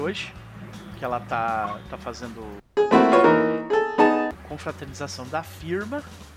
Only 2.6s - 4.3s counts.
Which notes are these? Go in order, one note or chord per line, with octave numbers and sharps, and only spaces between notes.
G#4
A3 A#3 C4 E4 F#4
F4 F#4 B4 C#5
E3 A#3 D#4 A#4
G#4 A4
B3 D#4 G#4 A5